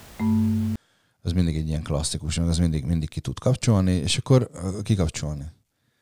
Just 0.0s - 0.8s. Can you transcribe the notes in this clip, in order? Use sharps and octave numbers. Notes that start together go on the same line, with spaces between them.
G2 A3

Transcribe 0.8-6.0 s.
az mindig egy ilyen klasszikus, az mindig, mindig ki tud kapcsolni, és akkor kikapcsolni